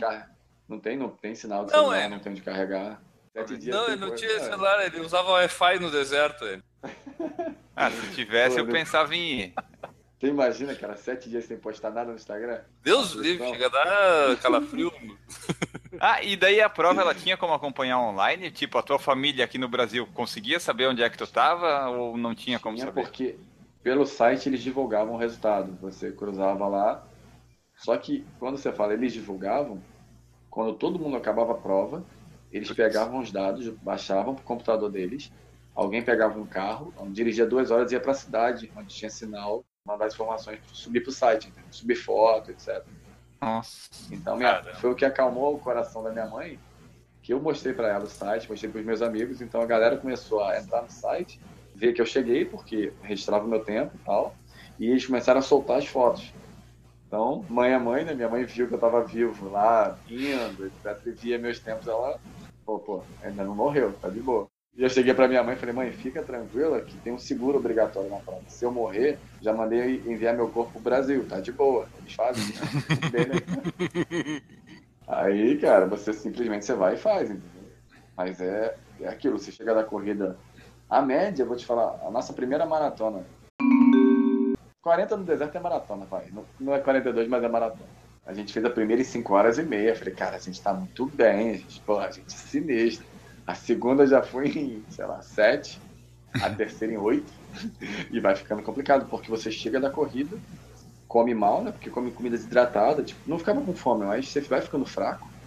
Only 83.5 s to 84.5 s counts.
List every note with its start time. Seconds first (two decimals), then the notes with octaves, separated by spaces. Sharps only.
83.60 B3 C#4
83.71 A#3 C4
83.81 B3 C#4
83.93 G4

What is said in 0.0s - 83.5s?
car- Não tem, não tem sinal de Não, celular, é. não tem onde carregar. Sete dias não, sem ele não tinha É. celular, ele usava Wi-Fi no deserto. Ele. Ah, se tivesse, eu Pô, pensava em ir. Você imagina, cara, sete dias sem postar nada no Instagram? Deus livre, chega a dar calafrio. Ah, e daí a prova ela tinha como acompanhar online? Tipo, a tua família aqui no Brasil conseguia saber onde é que tu tava ou não tinha como Tinha saber? porque pelo site eles divulgavam o resultado. Você cruzava lá. Só que quando você fala eles divulgavam, quando todo mundo acabava a prova, eles pegavam os dados, baixavam para o computador deles. Alguém pegava um carro, dirigia duas horas e ia para a cidade, onde tinha sinal, mandar as informações, subir para o site, entendeu? subir foto, etc. Nossa. Então minha- foi o que acalmou o coração da minha mãe, que eu mostrei para ela o site, mostrei para os meus amigos, então a galera começou a entrar no site, ver que eu cheguei, porque registrava o meu tempo e tal, e eles começaram a soltar as fotos. Então, mãe a mãe, né? Minha mãe viu que eu tava vivo lá, indo, etc, e via meus tempos, ela falou, pô, ainda não morreu, tá de boa. E eu cheguei pra minha mãe e falei, mãe, fica tranquila que tem um seguro obrigatório na prova. Se eu morrer, já mandei enviar meu corpo pro Brasil, tá de boa. Eles fazem, né? Beleza. Aí, cara, você simplesmente você vai e faz, entendeu? Mas é, é aquilo, você chega da corrida. A média, vou te falar, a nossa primeira maratona.